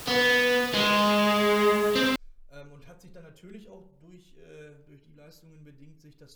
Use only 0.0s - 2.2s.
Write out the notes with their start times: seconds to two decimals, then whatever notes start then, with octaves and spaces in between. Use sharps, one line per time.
0.07 B3
0.74 G#3
1.96 C4